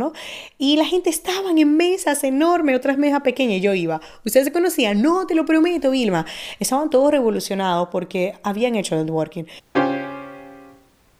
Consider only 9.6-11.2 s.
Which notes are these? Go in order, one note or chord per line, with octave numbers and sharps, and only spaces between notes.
C#3 C#4 F4 G4 C5 G#5